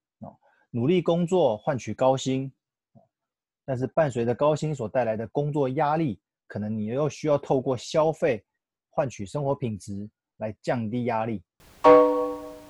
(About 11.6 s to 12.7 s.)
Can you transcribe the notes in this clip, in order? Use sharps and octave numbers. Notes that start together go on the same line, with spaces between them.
D4 B4 D#5 G5 A#5 C#6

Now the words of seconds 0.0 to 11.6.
哦。努力工作换取高薪，但是伴随着高薪所带来的工作压力，可能你又需要透过消费换取生活品质来降低压力。